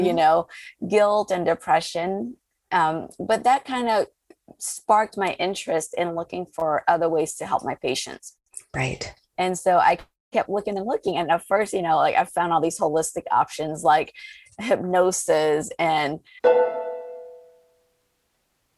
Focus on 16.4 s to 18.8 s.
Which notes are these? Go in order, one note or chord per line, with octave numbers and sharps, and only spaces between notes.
B4 E5 F5 A5